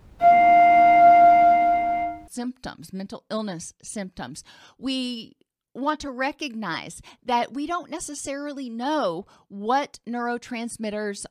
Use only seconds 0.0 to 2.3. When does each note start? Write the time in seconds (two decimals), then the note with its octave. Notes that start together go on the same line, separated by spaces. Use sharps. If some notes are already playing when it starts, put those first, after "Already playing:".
0.21 D#4 F5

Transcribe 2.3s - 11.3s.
symptoms mental illness symptoms we want to recognize that we don't necessarily know what neurotransmitters